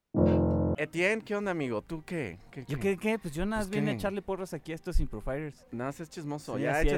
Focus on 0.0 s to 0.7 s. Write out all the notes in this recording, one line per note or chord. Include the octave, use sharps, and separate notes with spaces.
F1 F2 D#3